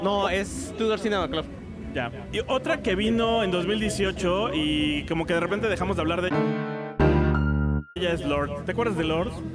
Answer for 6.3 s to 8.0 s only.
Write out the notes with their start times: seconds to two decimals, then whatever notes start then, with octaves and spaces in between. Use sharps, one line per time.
6.31 D3 D#3 A3
7.00 D2 D#3 F3 G3
7.35 F6